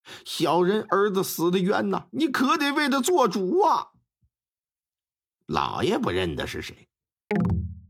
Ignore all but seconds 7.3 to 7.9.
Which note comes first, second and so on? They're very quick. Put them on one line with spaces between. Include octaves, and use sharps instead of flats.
G#3 F3 B2 G2 E2